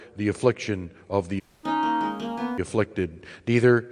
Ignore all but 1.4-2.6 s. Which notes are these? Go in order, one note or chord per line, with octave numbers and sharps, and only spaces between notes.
C#4 D#4
A#3
G#3
A#3
B3